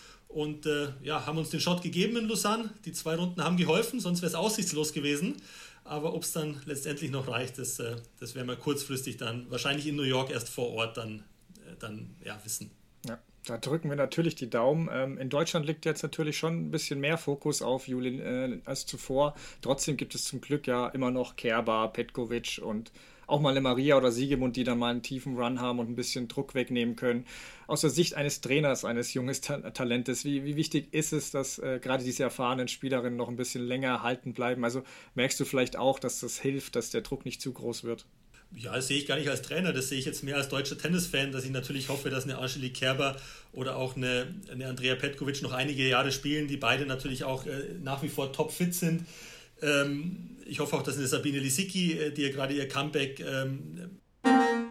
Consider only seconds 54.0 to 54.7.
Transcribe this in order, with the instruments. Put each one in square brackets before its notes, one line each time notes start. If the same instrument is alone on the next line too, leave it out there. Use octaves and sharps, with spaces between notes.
[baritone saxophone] A#3 [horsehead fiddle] C4
[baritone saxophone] A#3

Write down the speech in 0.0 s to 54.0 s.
Und äh, ja, haben uns den Shot gegeben in Lausanne. Die zwei Runden haben geholfen, sonst wäre es aussichtslos gewesen. Aber ob es dann letztendlich noch reicht, das, äh, das werden wir kurzfristig dann wahrscheinlich in New York erst vor Ort dann, äh, dann ja, wissen. Ja, da drücken wir natürlich die Daumen. Ähm, in Deutschland liegt jetzt natürlich schon ein bisschen mehr Fokus auf Julin äh, als zuvor. Trotzdem gibt es zum Glück ja immer noch Kerber, Petkovic und auch mal eine Maria oder Siegemund, die dann mal einen tiefen Run haben und ein bisschen Druck wegnehmen können. Aus der Sicht eines Trainers, eines jungen Talentes, wie, wie wichtig ist es, dass äh, gerade diese erfahrenen Spielerinnen noch ein bisschen länger erhalten bleiben? Also merkst du vielleicht auch, dass das hilft, dass der Druck nicht zu groß wird? Ja, das sehe ich gar nicht als Trainer, das sehe ich jetzt mehr als deutscher Tennisfan, dass ich natürlich hoffe, dass eine Angelique Kerber oder auch eine, eine Andrea Petkovic noch einige Jahre spielen, die beide natürlich auch äh, nach wie vor topfit sind. Ähm, ich hoffe auch, dass eine Sabine Lisicki, äh, die ja gerade ihr Comeback ähm,